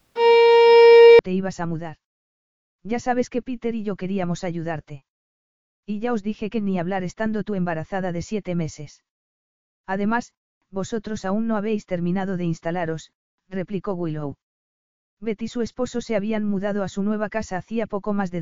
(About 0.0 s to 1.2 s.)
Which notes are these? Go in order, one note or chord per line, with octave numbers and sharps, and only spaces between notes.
A#4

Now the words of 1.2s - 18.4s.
te ibas a mudar. Ya sabes que Peter y yo queríamos ayudarte. Y ya os dije que ni hablar estando tú embarazada de siete meses. Además, vosotros aún no habéis terminado de instalaros, replicó Willow. Betty y su esposo se habían mudado a su nueva casa hacía poco más de